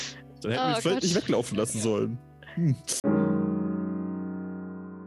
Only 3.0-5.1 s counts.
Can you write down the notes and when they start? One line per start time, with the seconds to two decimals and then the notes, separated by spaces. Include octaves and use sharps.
3.04 F#2 D#3 G#3 C#4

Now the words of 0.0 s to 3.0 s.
Oh wir ihn vielleicht nicht weglaufen lassen sollen. Hm.